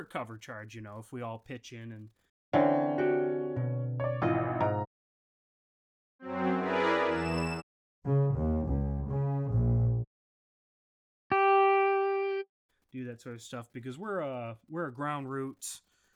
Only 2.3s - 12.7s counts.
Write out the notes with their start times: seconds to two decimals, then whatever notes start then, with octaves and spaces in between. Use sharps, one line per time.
2.53 D3 E3 C4 C#4
2.98 F#4 G4
3.56 B2
4.00 C#5 D5
4.22 G#1 E3 F4 D#5
4.61 G#2 A#5
6.19 F#2 F#3 C4
6.58 E4 G#4 A#4 B4 D5
7.06 E2 E7
8.05 C#3
8.36 D#2
8.67 C#2
9.09 C#3
9.51 A#1
11.32 G4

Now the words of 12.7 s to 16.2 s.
do that sort of stuff because we're a we're a ground roots